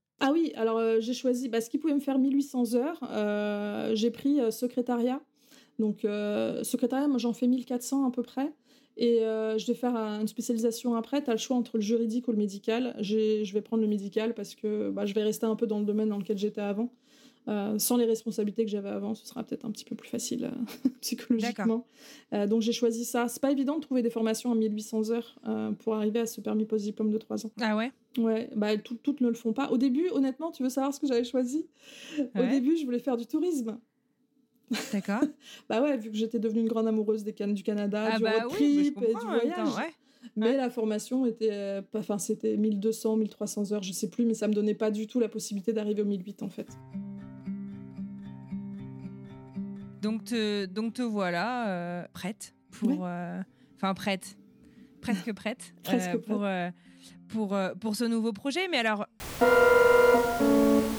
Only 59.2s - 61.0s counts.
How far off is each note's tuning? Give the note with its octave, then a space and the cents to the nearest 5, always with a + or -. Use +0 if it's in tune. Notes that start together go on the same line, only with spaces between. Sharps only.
B3 +10 A#4 +30 F5 +0
A3 +0 C#4 +20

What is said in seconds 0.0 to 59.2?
Ah oui, alors euh, j'ai choisi bah, ce qui pouvait me faire 1800 heures. Euh, j'ai pris euh, secrétariat. Donc, secrétariat, moi j'en fais 1400 à peu près. Et euh, je vais faire une spécialisation après. Tu as le choix entre le juridique ou le médical. Je vais prendre le médical parce que bah, je vais rester un peu dans le domaine dans lequel j'étais avant. Euh, sans les responsabilités que j'avais avant, ce sera peut-être un petit peu plus facile euh, psychologiquement. donc j'ai choisi ça. C'est pas évident de trouver des formations à 1800 heures pour arriver à ce permis post-diplôme de 3 ans. Ah ouais? Ouais, bah, toutes ne le font pas. Au début, honnêtement, tu veux savoir ce que j'avais choisi? Au début, je voulais faire du tourisme. D'accord. bah ouais, vu que j'étais devenue une grande amoureuse des cannes du Canada, ah du bah road trip et du voyage. Mais la formation était, euh, enfin c'était 1200, 1300 heures, je sais plus, mais ça me donnait pas du tout la possibilité d'arriver au 1008 en fait. Donc te, donc te voilà euh, prête pour, euh, enfin prête, presque prête, presque pour pour pour ce nouveau projet. Mais alors